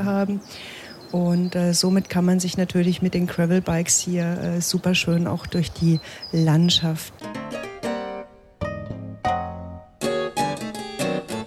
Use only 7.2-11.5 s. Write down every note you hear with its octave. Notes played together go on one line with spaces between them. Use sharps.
G#3 D#4
D3 A3 C4
A#3 C#4 C#5 D#5
G4 F5
G3 A#3 C4 D5 F#5
E2 G#2 D3 D5 D#5
G#2 F3 C4
F2 F3 F#3 A3 C4 D#5 F#5
D#2 F#4 G#4 C#5
E2 D3 G3 G#5
A3 D#4
G4 G#4
D#3 F#3 B3 C4 D4
F#2 A2 A4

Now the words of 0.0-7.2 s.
haben. Und äh, somit kann man sich natürlich mit den Gravel-Bikes hier äh, super schön auch durch die Landschaft